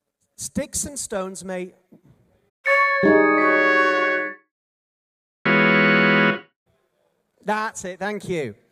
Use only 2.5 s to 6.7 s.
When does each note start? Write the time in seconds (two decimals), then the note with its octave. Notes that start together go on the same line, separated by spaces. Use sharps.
2.66 C#5 C#6 A6 C#7
3.03 G3 D#4 G#4 G#6
3.38 F#4 C#5 B6
5.45 E3 G#3 B3 F4 F#4 C#5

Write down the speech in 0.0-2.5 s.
Sticks and stones may.